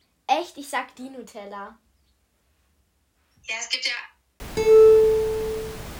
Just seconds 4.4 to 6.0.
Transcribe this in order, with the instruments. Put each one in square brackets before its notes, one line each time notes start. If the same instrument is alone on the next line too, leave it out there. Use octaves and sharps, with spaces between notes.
[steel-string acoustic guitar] A4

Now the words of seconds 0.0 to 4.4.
Echt? Ich sag die Nutella. Ja, es gibt ja